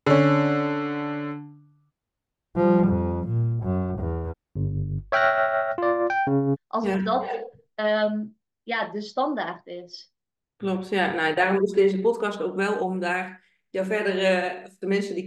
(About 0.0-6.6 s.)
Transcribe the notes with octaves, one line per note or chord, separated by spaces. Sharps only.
D3 C#4
F3 G3
F2
A#2
F#2
E2
G1
C#5 E5 G5 F6 F#6 A#6
F4 D5
G5
C#3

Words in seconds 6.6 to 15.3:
Alsof ja. dat um, ja, de standaard is. Klopt, ja. Nou, daarom is deze podcast ook wel om daar jou verder, uh, de mensen die